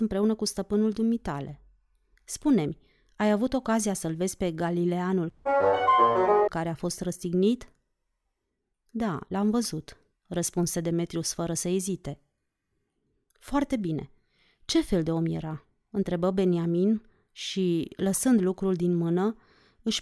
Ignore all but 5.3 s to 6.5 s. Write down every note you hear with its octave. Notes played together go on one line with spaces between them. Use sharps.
C#4
G2
F#5
C6
A#2
F#3
G#3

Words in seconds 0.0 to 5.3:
împreună cu stăpânul dumitale. Spune-mi, ai avut ocazia să-l vezi pe Galileanul